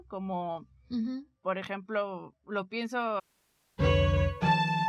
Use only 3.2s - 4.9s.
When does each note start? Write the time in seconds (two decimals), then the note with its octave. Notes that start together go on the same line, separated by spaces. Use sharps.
3.79 C2 F2 D3 B4 C#5
4.42 D#3 F3 A5